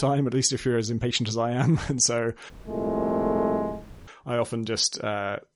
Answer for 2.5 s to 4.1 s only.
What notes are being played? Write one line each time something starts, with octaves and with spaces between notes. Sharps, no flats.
C2 F2 A#2 G#3 A3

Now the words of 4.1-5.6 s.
I often just uh,